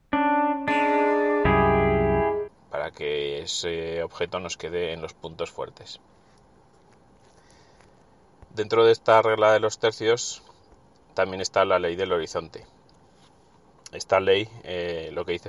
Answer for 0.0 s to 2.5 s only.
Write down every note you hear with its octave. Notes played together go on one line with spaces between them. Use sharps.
C#4 D4
G#2 G#3 D4
C2 F#2 E4 G4 G#4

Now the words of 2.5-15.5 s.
para que ese objeto nos quede en los puntos fuertes. Dentro de esta regla de los tercios también está la ley del horizonte esta ley eh, lo que dice